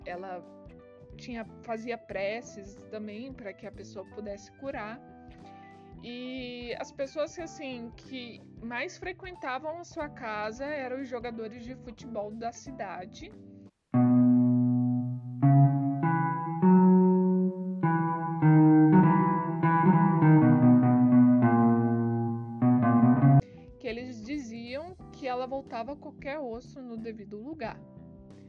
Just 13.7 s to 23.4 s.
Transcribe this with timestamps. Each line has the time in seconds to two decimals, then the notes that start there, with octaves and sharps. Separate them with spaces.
13.94 B2
15.43 C#3
16.03 E3
16.62 F#3
17.83 E3
18.42 D#3
18.93 F#3
19.03 E3
19.63 E3
19.86 F#3
19.93 E3
20.22 D#3
20.42 B2
20.62 B2
20.83 B2
21.12 B2
21.42 A#2
22.62 B2
22.83 A#2
23.03 B2
23.17 B2
23.22 C#3